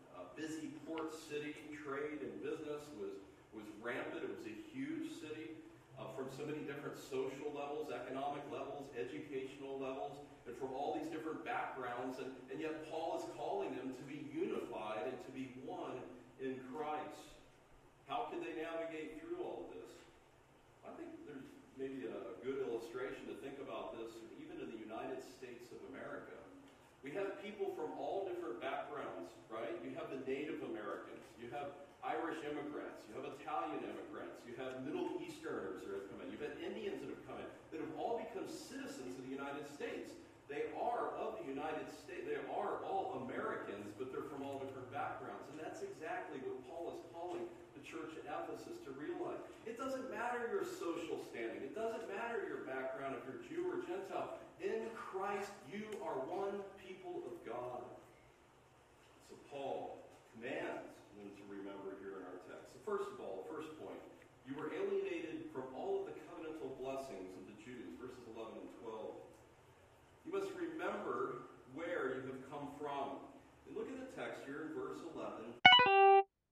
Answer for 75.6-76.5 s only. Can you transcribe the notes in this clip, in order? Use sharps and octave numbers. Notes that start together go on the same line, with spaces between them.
F#5
B5
B4
G4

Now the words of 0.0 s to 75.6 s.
busy port city. Trade and business was, was rampant. It was a huge city. Uh, from so many different social levels, economic levels, educational levels, and from all these different backgrounds. And, and yet Paul is calling them to be unified and to be one in Christ. How can they navigate through all of this? I think there's maybe a good illustration to think about this, even in the United States of America. We have people from all different backgrounds, right? You have the Native Americans, you have Irish immigrants, you have Italian immigrants, you have Middle Easterners that have come in, you've had Indians that have come in, that have all become citizens of the United States. They are of the United States. They are all Americans, but they're from all different backgrounds. And that's exactly what Paul is calling the church at Ephesus to realize. It doesn't matter your social standing. It doesn't matter your background, if you're Jew or Gentile. In Christ, you are one people of God. So Paul commands them to remember here in our text. So first of all, first point, you were alienated from all of the covenantal blessings of the Jews, verses 11 and 12. You must remember where you have come from. And look at the text here in verse 11.